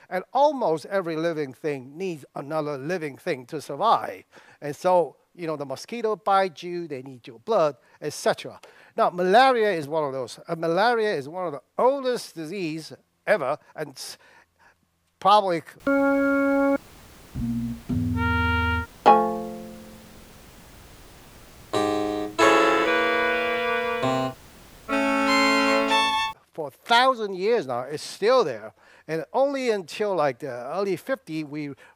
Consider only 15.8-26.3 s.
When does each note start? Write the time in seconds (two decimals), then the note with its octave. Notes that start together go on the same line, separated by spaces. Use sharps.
15.87 C#4
17.35 B1 A#3
17.89 E2 G#2
18.17 A#4
19.06 F3 A3 G#5
21.74 G#2 G4
22.39 F#2 F3 E4 G#4 A4 C#5
22.85 A#3 B4
24.03 C3
24.89 A3 C#4
25.27 C6
25.88 A5 C#6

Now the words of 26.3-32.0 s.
for a thousand years now, it's still there. And only until like the early 50s, we